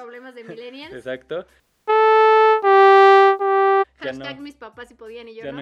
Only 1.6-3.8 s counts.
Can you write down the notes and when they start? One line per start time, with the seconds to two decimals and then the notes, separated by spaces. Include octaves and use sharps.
1.89 A4
2.64 G4
3.41 G4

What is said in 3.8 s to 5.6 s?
Hashtag mis papás si podían y yo Ya no.